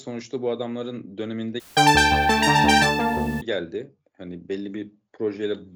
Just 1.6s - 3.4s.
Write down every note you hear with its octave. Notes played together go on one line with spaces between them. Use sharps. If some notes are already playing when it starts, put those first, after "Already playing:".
D3 G5
A5
D2 G5
D2
A3 A5
D3 A#5
A5
D2 G5
G5
D3 A5
A#3
D2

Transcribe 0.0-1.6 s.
sonuçta bu adamların döneminde